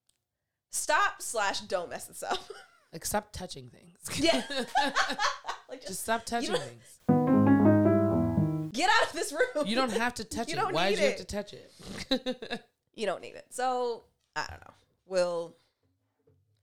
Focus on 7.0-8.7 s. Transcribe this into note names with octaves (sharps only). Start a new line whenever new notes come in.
D#3 B3
C4
G#2
C#4
G#2
D#4
G3 E4
E2
D#3